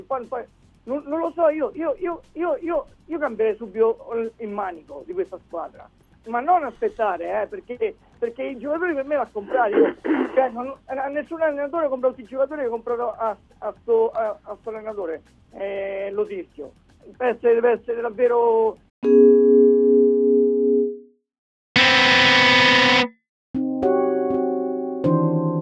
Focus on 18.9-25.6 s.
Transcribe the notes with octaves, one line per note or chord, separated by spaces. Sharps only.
B3 C#4 G#4
B3 C4
C4 D#4
F#4 G4 C#5 F#5
C4 F#4
D#3 E3 D4 C5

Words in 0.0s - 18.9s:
Poi- poi- non, non lo so, io, io, io, io, cambierei subito il manico di questa squadra, ma non aspettare, eh, perché, perché i giocatori per me l'ha comprato. Io, cioè, nessun allenatore compra tutti i giocatori che ho comprato a, a, sto, allenatore, eh, lo Tizio. Deve essere, deve essere davvero...